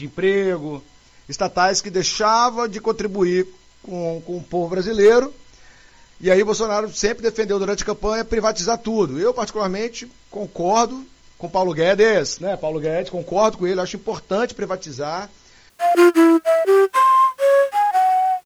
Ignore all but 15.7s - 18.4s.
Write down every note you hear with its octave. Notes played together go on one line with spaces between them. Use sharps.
F5
F4
E4
E5
G4
C6
C#5
G#5
F#5